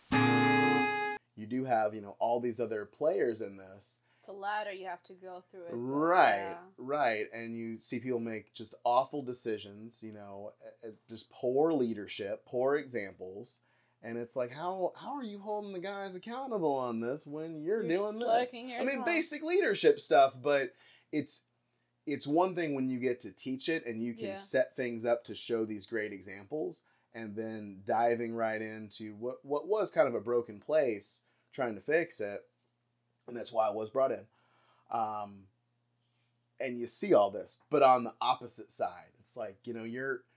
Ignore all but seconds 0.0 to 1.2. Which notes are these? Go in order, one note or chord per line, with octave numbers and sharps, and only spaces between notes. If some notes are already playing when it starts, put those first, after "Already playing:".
A#2 D3 C4 G#4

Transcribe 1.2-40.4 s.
You do have you know all these other players in this a ladder you have to go through. it. a- right yeah. right and you see people make just awful decisions you know just poor leadership poor examples and it's like how how are you holding the guys accountable on this when you're, You're doing this i mean basic leadership stuff but it's it's one thing when you get to teach it and you can Yeah. set things up to show these great examples and then diving right into what what was kind of a broken place trying to fix it and that's why I was brought in. Um, and you see all this, but on the opposite side, it's like you know you're